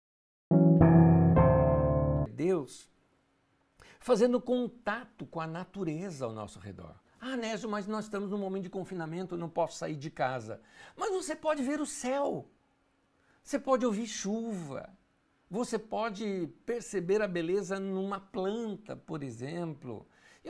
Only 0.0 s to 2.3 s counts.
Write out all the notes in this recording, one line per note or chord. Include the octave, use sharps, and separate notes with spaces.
E3 F#3 C#4
F#2 C3 E3
D2 A2 C3 C5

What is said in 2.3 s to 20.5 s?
Deus fazendo contato com a natureza ao nosso redor. Ah, Nésio, mas nós estamos num momento de confinamento, não posso sair de casa. Mas você pode ver o céu, você pode ouvir chuva, você pode perceber a beleza numa planta, por exemplo. E